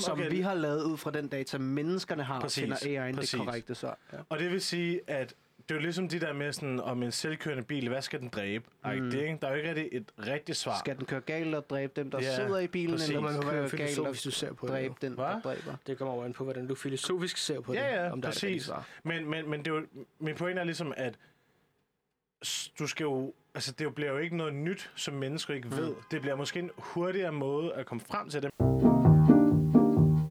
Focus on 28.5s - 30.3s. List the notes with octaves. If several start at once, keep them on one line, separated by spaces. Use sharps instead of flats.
C2
C3 D#3 A#3 D#4
D#2
D#3 A#3 D4 G4
D#2
D#3 A#3 D4 G4
D#2